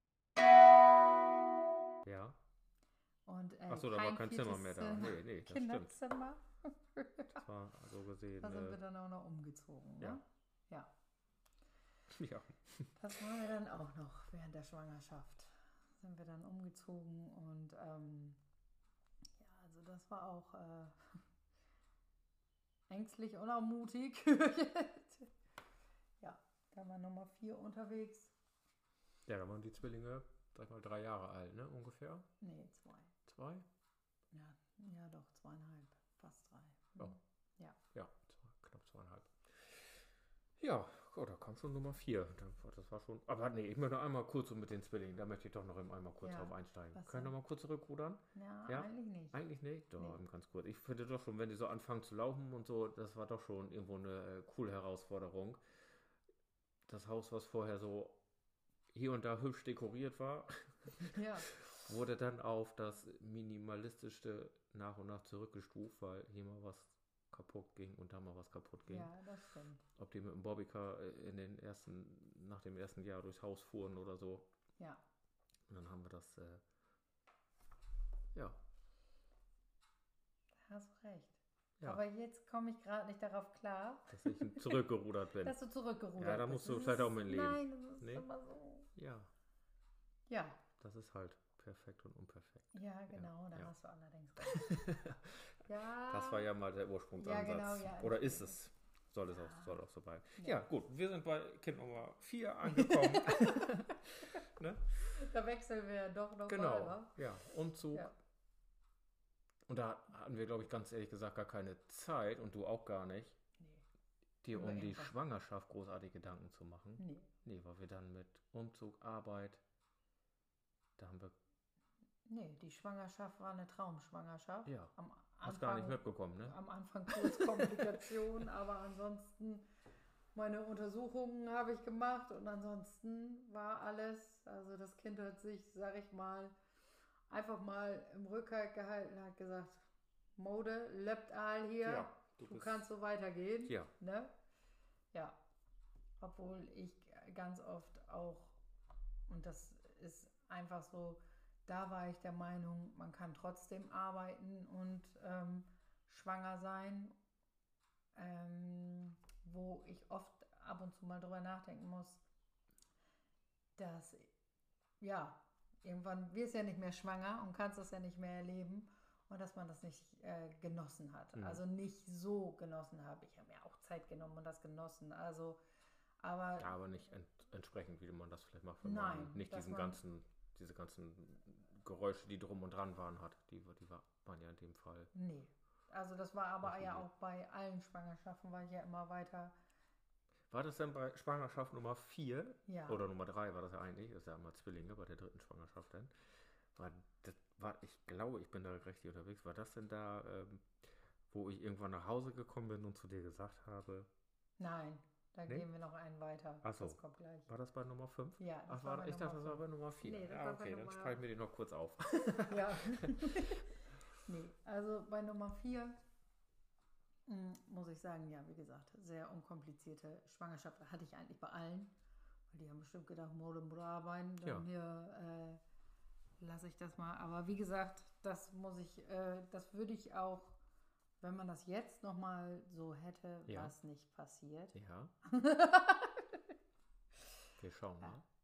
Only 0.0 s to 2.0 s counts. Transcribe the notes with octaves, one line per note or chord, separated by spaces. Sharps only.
B3 E4 F#4